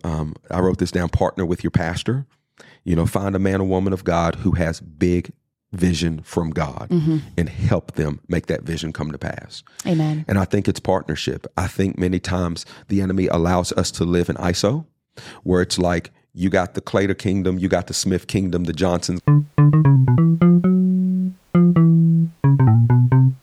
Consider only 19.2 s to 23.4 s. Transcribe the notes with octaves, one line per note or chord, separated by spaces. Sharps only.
D3
D3
D#3
C#3
C3
B2
E3
F3
F#3
F3
E3
C#3
C3
A2
A#2
B2
C3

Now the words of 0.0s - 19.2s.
Um, I wrote this down partner with your pastor. You know, find a man or woman of God who has big vision from God mm-hmm. and help them make that vision come to pass. Amen. And I think it's partnership. I think many times the enemy allows us to live in ISO where it's like you got the Claytor kingdom, you got the Smith kingdom, the Johnsons